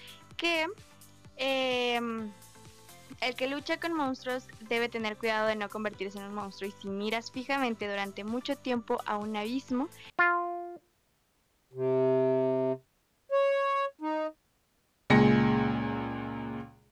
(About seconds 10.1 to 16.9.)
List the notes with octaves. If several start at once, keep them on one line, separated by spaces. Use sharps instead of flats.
F4
C3
C#5
D#4
C#2 A#2 G#3 A#6 C#7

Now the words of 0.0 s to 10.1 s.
que em, el que lucha con monstruos debe tener cuidado de no convertirse en un monstruo y si miras fijamente durante mucho tiempo a un abismo,